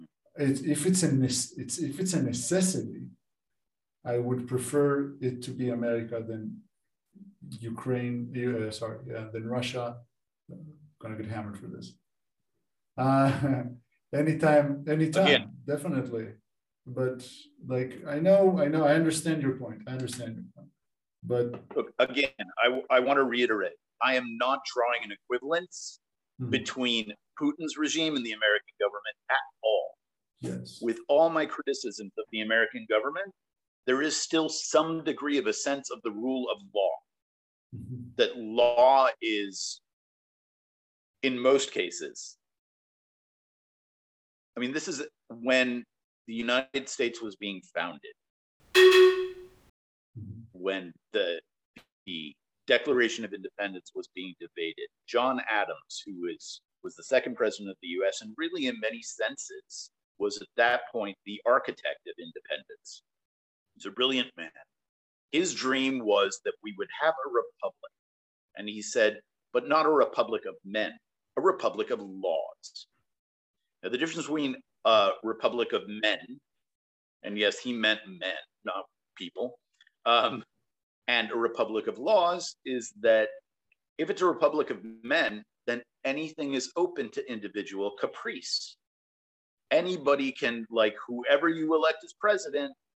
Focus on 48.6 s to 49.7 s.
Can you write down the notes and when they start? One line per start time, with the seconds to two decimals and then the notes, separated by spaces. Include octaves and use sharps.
48.75 F#4
48.91 F#4